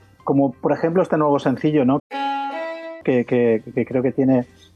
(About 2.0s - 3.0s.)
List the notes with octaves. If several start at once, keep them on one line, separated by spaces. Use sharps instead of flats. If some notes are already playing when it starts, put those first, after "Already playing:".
C#4
E4